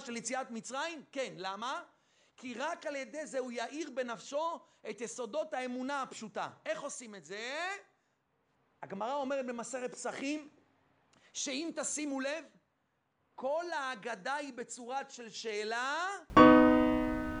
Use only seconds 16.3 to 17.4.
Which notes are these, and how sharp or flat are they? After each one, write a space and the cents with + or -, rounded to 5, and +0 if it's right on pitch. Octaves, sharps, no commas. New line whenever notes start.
B3 +30 D#4 +0 C#6 +25